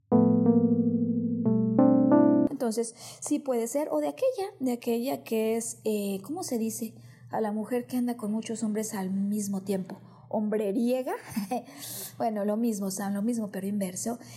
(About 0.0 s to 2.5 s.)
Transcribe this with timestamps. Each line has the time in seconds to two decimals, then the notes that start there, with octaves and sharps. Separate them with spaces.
0.12 A2 F3 A3 B3
0.46 A#3
1.45 B2 G3 A3
1.79 C4 D4
2.11 D4 E4